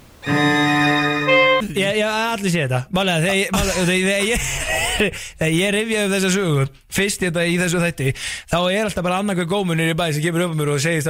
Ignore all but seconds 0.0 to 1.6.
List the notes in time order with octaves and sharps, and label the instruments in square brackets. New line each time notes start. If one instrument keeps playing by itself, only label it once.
[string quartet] D3 D#6 A#6
[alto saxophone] C5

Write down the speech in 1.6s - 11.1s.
Já, já, allir sé þetta Málega, þegar ég, þegar ég ég rifjaði upp þessa sögu Fyrst þetta í þessu þætti Þá er alltaf bara annarkvæð gómunir í bæ sem kemur upp um mér og segist